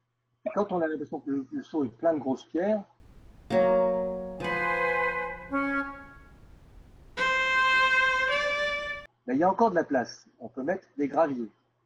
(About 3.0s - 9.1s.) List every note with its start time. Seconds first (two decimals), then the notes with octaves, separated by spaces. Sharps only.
3.50 F#3 A#3
4.40 F3 B4 C5 F#5 G#5
5.50 C#4
7.17 C5
8.30 D5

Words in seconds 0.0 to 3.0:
Et quand on a l'impression que le, seau est plein de grosses pierres,